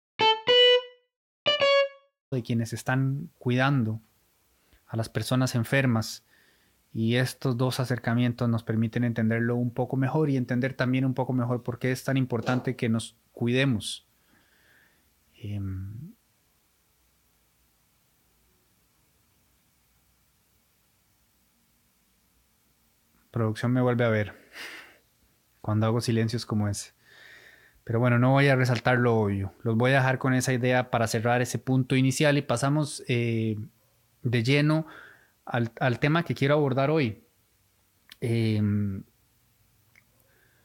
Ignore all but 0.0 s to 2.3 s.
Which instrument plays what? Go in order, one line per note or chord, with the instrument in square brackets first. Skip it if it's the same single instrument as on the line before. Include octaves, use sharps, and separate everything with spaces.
[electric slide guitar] A4
B4
D5
C#5